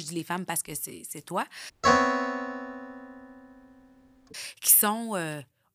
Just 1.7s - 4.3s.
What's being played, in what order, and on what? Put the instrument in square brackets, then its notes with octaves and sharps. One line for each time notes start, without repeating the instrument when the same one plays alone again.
[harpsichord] B3 C4 C#5 E5